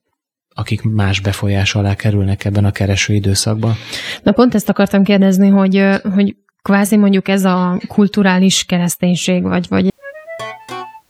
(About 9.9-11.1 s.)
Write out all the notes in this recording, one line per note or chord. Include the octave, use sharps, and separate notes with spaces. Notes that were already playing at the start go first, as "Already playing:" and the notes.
C#5
D#5
E5
A3 F#5
A5
C4 F#4
A5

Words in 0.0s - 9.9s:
akik más befolyás alá kerülnek ebben a kereső időszakban. Na pont ezt akartam kérdezni, hogy, hogy kvázi mondjuk ez a kulturális kereszténység, vagy, vagy